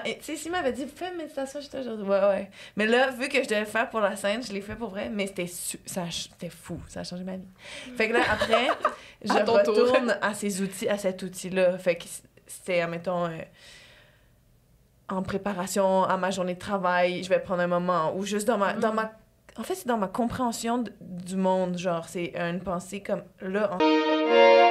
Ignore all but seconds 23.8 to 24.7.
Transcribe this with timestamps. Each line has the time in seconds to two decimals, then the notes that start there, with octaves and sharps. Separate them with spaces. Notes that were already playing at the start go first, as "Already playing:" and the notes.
Already playing: D#4 A#4 D#5
24.26 A#3 F4 A#4 C#5 F5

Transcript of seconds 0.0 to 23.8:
Tu sais, s'il m'avait dit «Fais une méditation», j'étais genre «Ouais, ouais». Mais là, vu que je devais le faire pour la scène, je l'ai fait pour vrai, mais c'était su- ça c'était fou. Ça a changé ma vie. Fait que là, après, je tour. retourne à ces outils, à cet outil-là. Fait que c'était, admettons... euh, en préparation à ma journée de travail, je vais prendre un moment ou juste dans ma dans ma en fait, c'est dans ma compréhension du monde, genre c'est une pensée comme là en